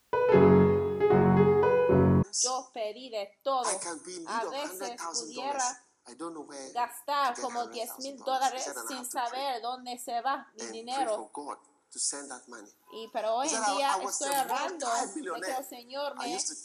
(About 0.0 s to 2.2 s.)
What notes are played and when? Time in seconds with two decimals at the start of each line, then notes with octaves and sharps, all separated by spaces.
0.13 B4
0.29 A4
0.32 F#1 F#2 C#3 F#3 G#4
1.00 G#4
1.10 F#1 F#2 C#3 F#3 F#4
1.37 G#4
1.63 B4
1.89 F#1 F#2 C#3 F#3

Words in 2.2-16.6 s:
yo perdí de todo. I A veces pudiera I gastar como $100,000 10 mil dólares said, "And I sin saber dónde se va mi dinero. to send that money. Y pero hoy en "I- día I was estoy a hablando multi- de que el Señor I